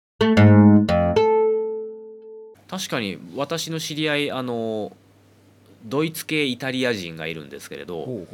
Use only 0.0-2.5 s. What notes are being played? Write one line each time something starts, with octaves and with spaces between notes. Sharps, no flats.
A3
G#2
F2
A4